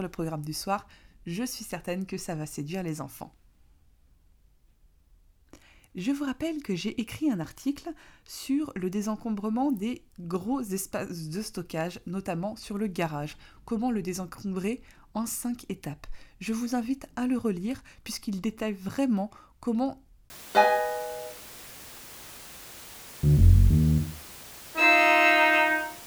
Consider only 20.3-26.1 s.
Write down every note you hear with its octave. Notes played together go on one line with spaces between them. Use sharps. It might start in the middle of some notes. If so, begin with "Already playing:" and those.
B4 D#5 G#5
D2
F1
F#1
D#2
D#4 F4 E6